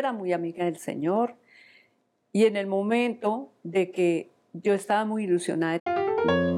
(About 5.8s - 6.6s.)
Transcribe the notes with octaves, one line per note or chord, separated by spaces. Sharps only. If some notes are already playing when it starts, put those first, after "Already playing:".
F4
G4
A4
A#4
E2
F2 C#5